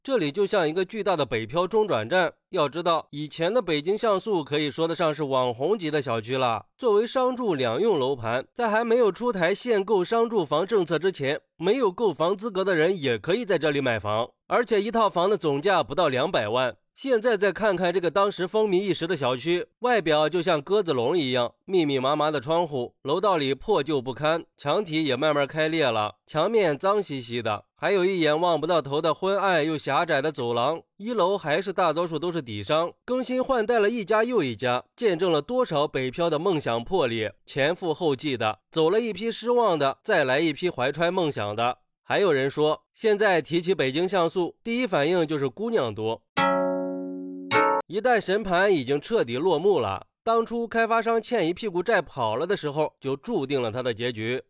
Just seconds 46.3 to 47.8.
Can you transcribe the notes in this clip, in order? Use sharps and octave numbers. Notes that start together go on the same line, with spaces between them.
F#3 C#4 E5
D#4 F#4 A4 A#4 C#5 A#5